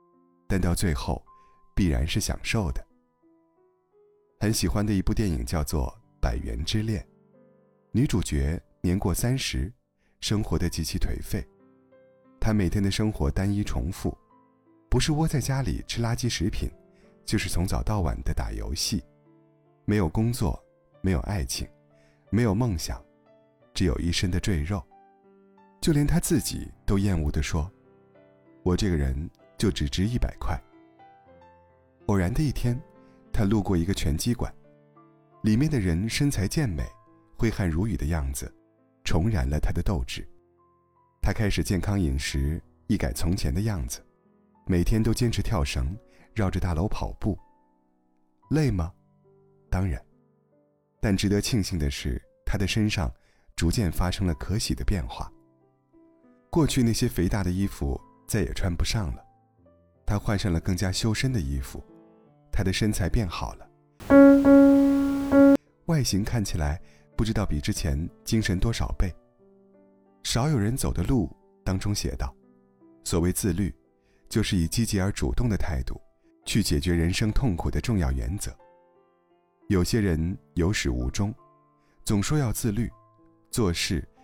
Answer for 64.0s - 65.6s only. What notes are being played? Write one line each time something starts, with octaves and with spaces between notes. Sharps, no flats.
C#4
C#4
C#4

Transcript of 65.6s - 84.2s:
外形看起来不知道比之前精神多少倍。少有人走的路当中写道。所谓自律，就是以积极而主动的态度，去解决人生痛苦的重要原则。有些人有始无终，总说要自律，做事